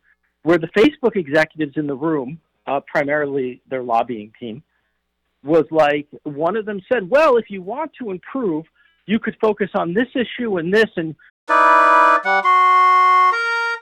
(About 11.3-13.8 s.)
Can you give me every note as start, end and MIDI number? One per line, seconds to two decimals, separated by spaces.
11.49 12.16 63
11.49 12.16 64
11.49 12.16 71
11.49 12.16 74
12.25 12.39 55
12.25 12.39 78
12.44 13.30 66
12.44 13.30 84
13.32 13.74 70
13.32 13.74 82